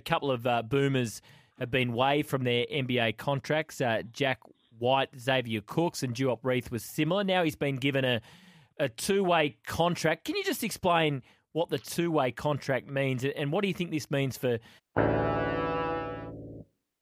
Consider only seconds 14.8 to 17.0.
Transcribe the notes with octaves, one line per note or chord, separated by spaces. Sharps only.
A1 D2 E3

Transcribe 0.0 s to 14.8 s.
couple of uh, boomers have been waived from their NBA contracts. Uh, Jack White, Xavier Cooks, and Duop Reath was similar. Now he's been given a, a two way contract. Can you just explain what the two way contract means and what do you think this means for,